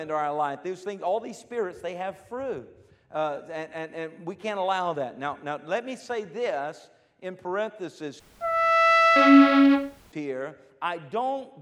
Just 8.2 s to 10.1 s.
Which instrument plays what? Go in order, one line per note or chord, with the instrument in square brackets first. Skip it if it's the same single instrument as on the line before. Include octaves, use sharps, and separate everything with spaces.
[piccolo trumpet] E5
[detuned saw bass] C#4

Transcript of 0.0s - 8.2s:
into our life. These things, all these spirits, they have fruit. Uh, and, and, and we can't allow that. Now, now, let me say this in parenthesis